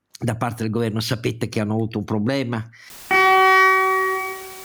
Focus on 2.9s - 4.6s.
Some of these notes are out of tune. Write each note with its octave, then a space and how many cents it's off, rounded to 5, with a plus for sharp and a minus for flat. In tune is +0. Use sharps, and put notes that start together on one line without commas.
F#4 +40